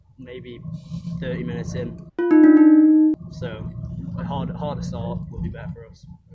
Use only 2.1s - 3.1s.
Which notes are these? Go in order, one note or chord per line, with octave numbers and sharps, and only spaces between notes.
F4
D#4
D4
D#4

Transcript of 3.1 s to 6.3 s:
So a hard, harder start would be better for us.